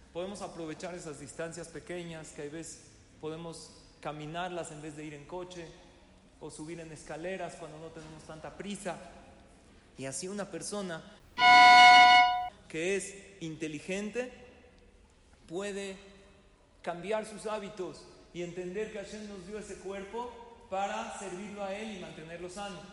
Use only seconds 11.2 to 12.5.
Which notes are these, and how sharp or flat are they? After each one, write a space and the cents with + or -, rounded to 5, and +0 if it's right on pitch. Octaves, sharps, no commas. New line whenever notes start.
F#5 -30 B5 +0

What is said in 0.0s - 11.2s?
Podemos aprovechar esas distancias pequeñas que a veces podemos caminarlas en vez de ir en coche o subir en escaleras cuando no tenemos tanta prisa. Y así una persona